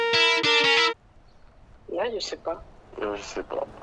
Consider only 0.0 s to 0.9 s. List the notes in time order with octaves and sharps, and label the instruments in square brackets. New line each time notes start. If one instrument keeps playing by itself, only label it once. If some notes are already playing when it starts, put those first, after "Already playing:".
Already playing: [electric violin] A#4
[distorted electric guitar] E4
[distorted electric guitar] D4 [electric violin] A#4
[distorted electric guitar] C#4
E4